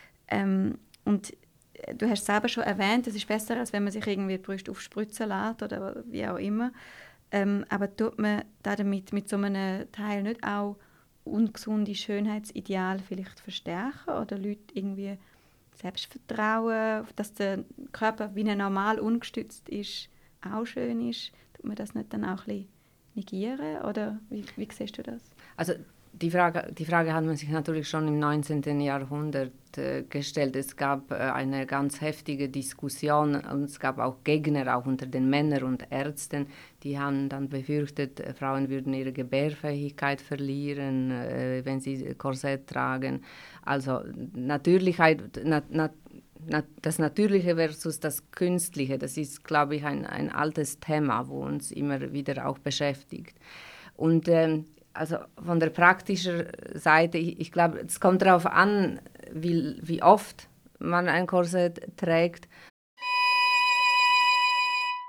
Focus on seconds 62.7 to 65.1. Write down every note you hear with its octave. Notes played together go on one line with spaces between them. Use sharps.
B5 D#7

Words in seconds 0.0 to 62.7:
Ähm, und äh, du hast selber schon erwähnt, es ist besser, als wenn man sich irgendwie die Brust aufspritzen lässt oder wie auch immer. Ähm, aber tut man damit mit so einem Teil nicht auch ungesunde Schönheitsideale vielleicht verstärken oder Leute irgendwie Selbstvertrauen, dass der Körper wie normal ungestützt ist, auch schön ist, tut man das nicht dann auch ein bisschen negieren? Oder wie, wie siehst du das? Also die Frage, die Frage hat man sich natürlich schon im 19. Jahrhundert äh, gestellt. Es gab äh, eine ganz heftige Diskussion und es gab auch Gegner, auch unter den Männern und Ärzten, die haben dann befürchtet, äh, Frauen würden ihre Gebärfähigkeit verlieren, äh, wenn sie Korsett tragen. Also Natürlichkeit, na, na, das Natürliche versus das Künstliche, das ist, glaube ich, ein, ein altes Thema, wo uns immer wieder auch beschäftigt. Und ähm, also von der praktischen Seite, ich, ich glaube, es kommt darauf an, wie, wie oft man ein Korsett trägt